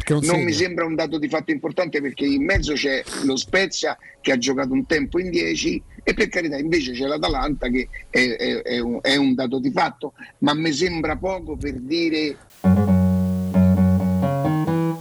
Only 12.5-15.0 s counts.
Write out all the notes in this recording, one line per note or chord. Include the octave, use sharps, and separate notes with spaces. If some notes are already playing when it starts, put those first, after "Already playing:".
F#2
G#2
F#2
F#2
F#2
F#2
C#3
D#3
E3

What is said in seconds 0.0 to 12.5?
Non, non mi sembra un dato di fatto importante perché in mezzo c'è lo Spezia che ha giocato un tempo in 10 e per carità invece c'è l'Atalanta che è, è, è, un, è un, dato di fatto, ma mi sembra poco per dire,